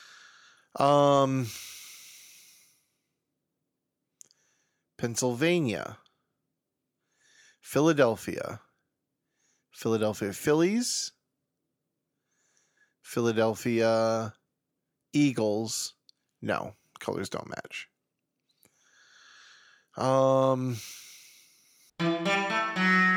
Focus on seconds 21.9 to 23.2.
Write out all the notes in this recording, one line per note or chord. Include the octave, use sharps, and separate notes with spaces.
E3
G3
A3
F#3